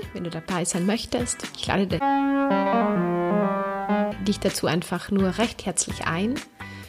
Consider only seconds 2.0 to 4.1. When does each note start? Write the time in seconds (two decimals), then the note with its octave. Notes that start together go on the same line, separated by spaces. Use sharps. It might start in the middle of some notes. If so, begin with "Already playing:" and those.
Already playing: C#4
2.50 G3
2.66 G3
2.73 A#3
2.81 G#3
2.96 F3
3.31 G#3
3.42 G3
3.89 G#3